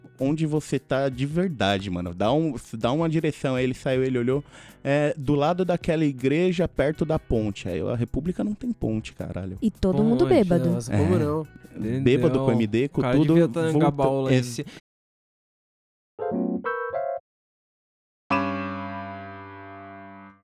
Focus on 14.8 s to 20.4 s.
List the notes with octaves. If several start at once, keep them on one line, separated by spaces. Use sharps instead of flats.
G#4 A4 B4 C5 F5
F#3 A3 B3 C#4 F4
A#4 B4 B5 C#6 E6 G6
C5 C#5 E5 F5
G2 C#4 B5 D6 D#7 E7